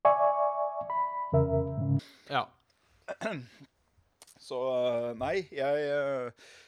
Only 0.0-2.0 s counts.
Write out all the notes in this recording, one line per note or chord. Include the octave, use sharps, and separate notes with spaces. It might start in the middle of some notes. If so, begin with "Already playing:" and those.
D5 E5 G#5 C#6
B5
E2 C#3 A#4 E5
G#2 C#3